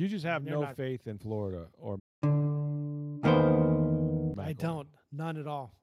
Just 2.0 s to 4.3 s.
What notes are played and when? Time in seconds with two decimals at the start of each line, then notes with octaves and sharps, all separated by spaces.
2.23 D3
3.23 E2 D#3 A#3 B3 A#4 C5